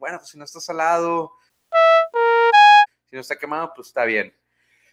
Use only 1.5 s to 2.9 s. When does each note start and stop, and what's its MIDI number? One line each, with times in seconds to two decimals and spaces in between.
1.74 2.03 76
2.15 2.51 70
2.53 2.81 80